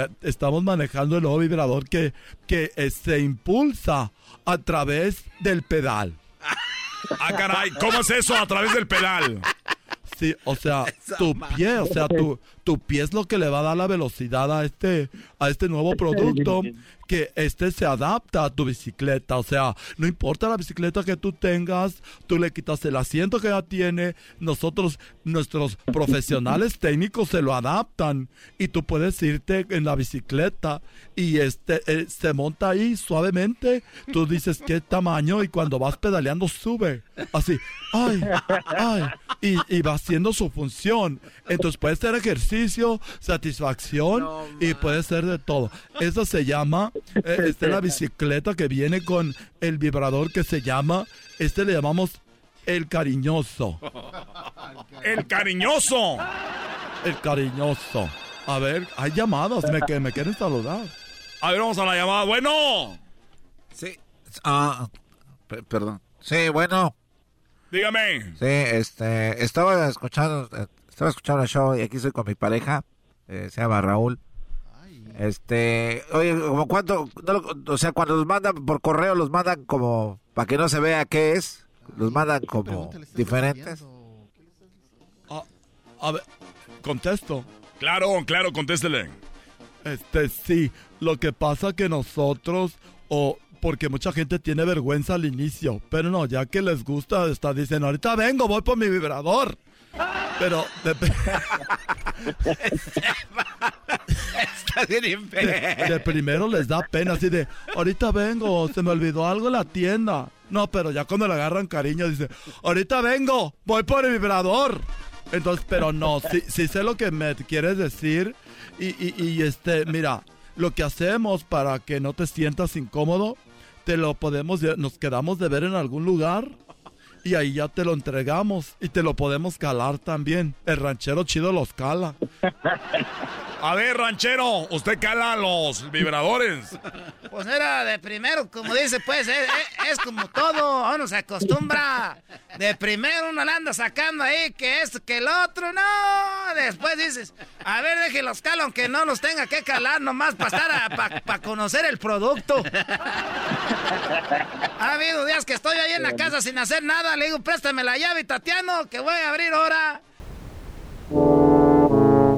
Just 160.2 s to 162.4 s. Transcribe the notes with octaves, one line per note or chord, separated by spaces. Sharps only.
E2 D3 D4
A2 C#3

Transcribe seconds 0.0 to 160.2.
estamos manejando el nuevo vibrador que, que eh, se impulsa a través del pedal. Ah, caray, ¿cómo es eso a través del pedal? Sí, o sea, tu pie, o sea, tu, tu pie es lo que le va a dar la velocidad a este, a este nuevo producto, que este se adapta a tu bicicleta, o sea, no importa la bicicleta que tú tengas, tú le quitas el asiento que ya tiene, nosotros, nuestros profesionales técnicos se lo adaptan y tú puedes irte en la bicicleta y este eh, se monta ahí suavemente, tú dices qué tamaño y cuando vas pedaleando sube, así, ay, ay, y, y va haciendo su función. Entonces puede ser ejercicio, satisfacción y puede ser de todo. Eso se llama, eh, esta es la bicicleta que viene con el vibrador que se llama, este le llamamos el cariñoso. El cariñoso. El cariñoso. A ver, hay llamadas me, que me quieren saludar. A ver, vamos a la llamada. Bueno. Sí. Ah, perdón. Sí, bueno. Dígame. Sí, este, estaba escuchando, eh, estaba escuchando el show y aquí estoy con mi pareja, eh, se llama Raúl. Este, oye, como cuánto, o sea, cuando los mandan por correo, los mandan como, para que no se vea qué es, los mandan como diferentes. Ah, a ver, contesto. Claro, claro, contéstele. Este, sí, lo que pasa que nosotros, o porque mucha gente tiene vergüenza al inicio, pero no, ya que les gusta, está diciendo, ahorita vengo, voy por mi vibrador. Pero de, de, primero les da pena, así de, ahorita vengo, se me olvidó algo en la tienda. No, pero ya cuando le agarran cariño, dice, ahorita vengo, voy por el vibrador. Entonces, pero no, sí, sí sé lo que me quieres decir. Y, y, y este, mira, lo que hacemos para que no te sientas incómodo, te lo podemos, nos quedamos de ver en algún lugar y ahí ya te lo entregamos y te lo podemos calar también. El ranchero chido los cala. A ver, ranchero, usted cala los vibradores. Pues era de primero, como dice, pues, es, como todo, uno se acostumbra. De primero uno la anda sacando ahí, que esto, que el otro, no. Después dices, a ver, deje los calo, aunque no los tenga que calar nomás para estar, para conocer el producto. ha habido días que estoy ahí en la casa sin hacer nada, le digo, préstame la llave, Tatiano, que voy a abrir ahora.